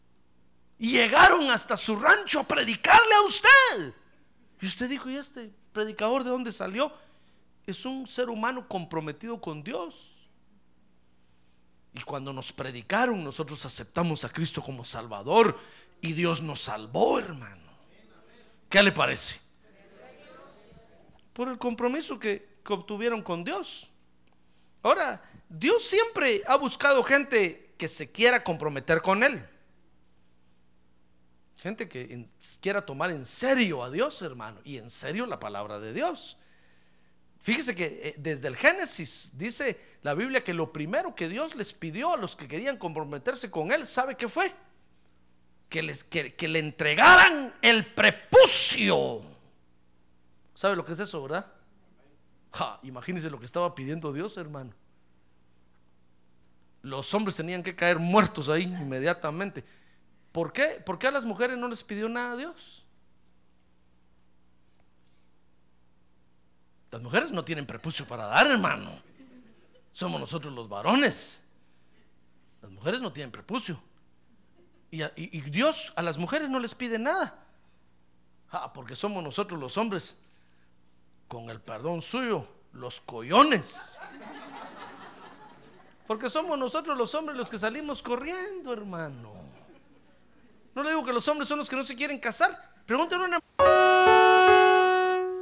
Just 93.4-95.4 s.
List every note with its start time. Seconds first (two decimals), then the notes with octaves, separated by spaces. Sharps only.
93.59 C#5
93.65 F#4 D#5
94.06 A4
94.47 G#4